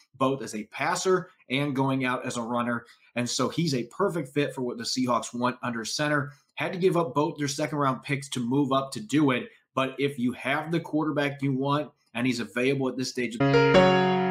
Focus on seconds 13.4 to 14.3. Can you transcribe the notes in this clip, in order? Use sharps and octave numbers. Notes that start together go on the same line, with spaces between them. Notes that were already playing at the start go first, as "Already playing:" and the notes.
Already playing: C#3 C#4
A#4
F#3 C#5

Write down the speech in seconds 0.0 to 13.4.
both as a passer and going out as a runner. And so he's a perfect fit for what the Seahawks want under center. Had to give up both their second round picks to move up to do it. But if you have the quarterback you want, and he's available at this stage of